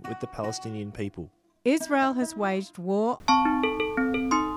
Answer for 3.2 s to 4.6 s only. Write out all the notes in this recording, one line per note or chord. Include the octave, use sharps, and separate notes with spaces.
C4 A5 C#6
D#4
A4
A4
C4
A4
D#4 C6 D#6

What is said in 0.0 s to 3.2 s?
with the Palestinian people. Israel has waged war